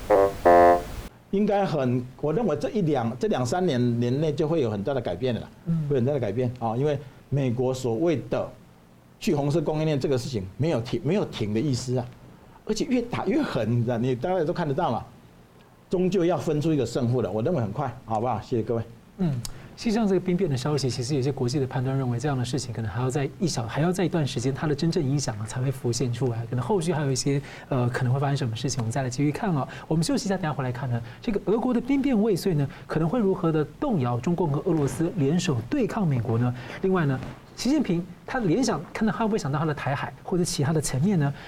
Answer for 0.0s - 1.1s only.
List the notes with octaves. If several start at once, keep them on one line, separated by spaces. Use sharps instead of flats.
G#2
G2
F2